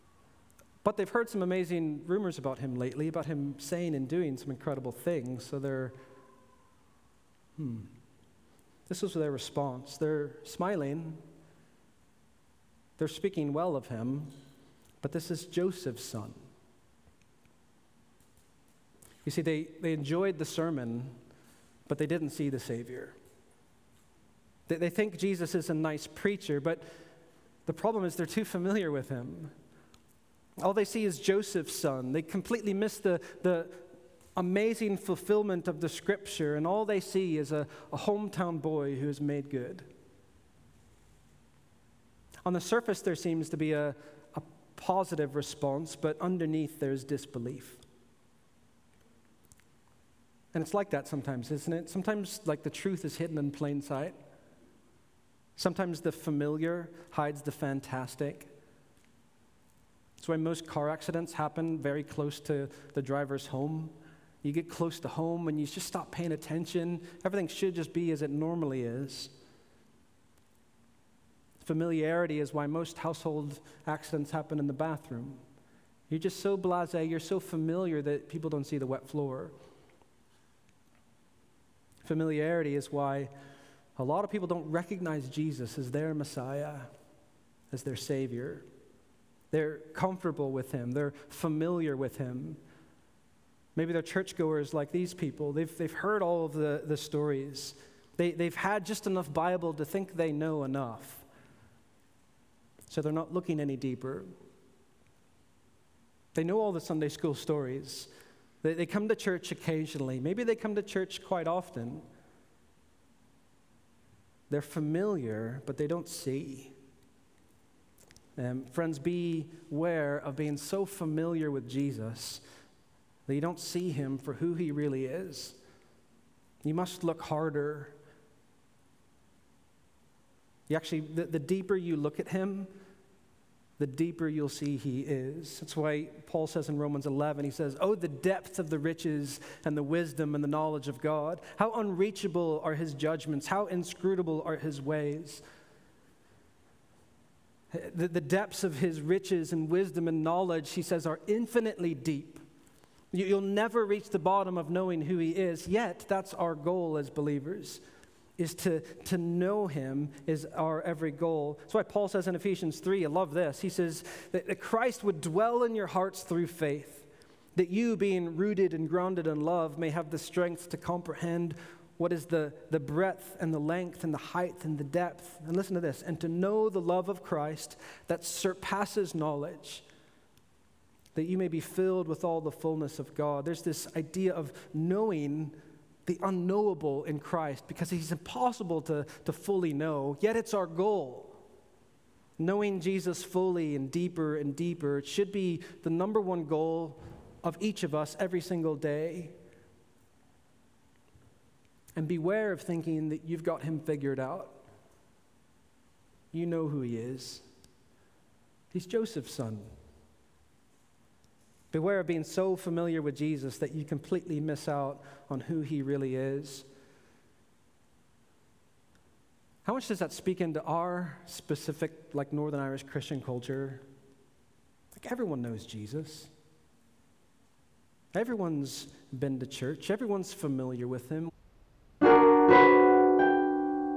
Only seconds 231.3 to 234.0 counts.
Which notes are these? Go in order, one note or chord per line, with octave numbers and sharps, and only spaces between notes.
D4 F#4 G#4 A#4
F#4 B4 C5
G5